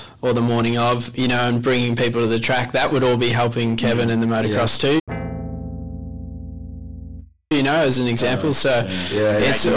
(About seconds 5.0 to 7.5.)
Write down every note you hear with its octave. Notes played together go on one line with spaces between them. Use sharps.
A#1 E2 A3 C4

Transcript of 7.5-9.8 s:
You know, as an example. So Yeah, it's yeah.